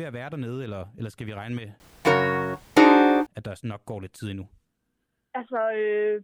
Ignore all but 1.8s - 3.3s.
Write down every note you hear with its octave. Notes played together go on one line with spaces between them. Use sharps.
F#2 C#3 F#4 A#4 C#5
D4 D#4 F#4 G#4 C5